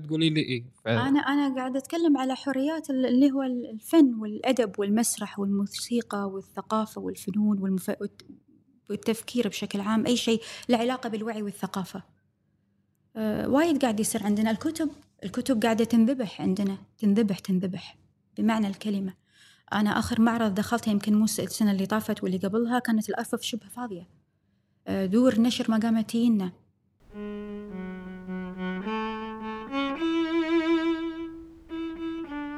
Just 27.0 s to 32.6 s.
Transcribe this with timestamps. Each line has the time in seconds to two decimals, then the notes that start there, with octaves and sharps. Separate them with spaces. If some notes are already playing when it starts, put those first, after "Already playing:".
27.13 G#3
27.70 F#3
28.27 F#3
28.56 F#3
28.84 A3
29.41 A3
29.70 C#4
29.98 E4
31.70 E4
31.99 E4
32.27 D4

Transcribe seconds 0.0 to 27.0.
تقولي لي إي. ف... أنا أنا قاعدة أتكلم على حريات ال- اللي هو الفن والأدب والمسرح والموسيقى والثقافة والفنون والمف... والت- والتفكير بشكل عام أي شيء له علاقة بالوعي والثقافة. أه وايد قاعد يصير عندنا الكتب. الكتب قاعدة تنذبح عندنا. تنذبح تنذبح. بمعنى الكلمة. أنا آخر معرض دخلته يمكن مو السنة اللي طافت واللي قبلها كانت الأرفف شبه فاضية. دور نشر ما قامت تجينا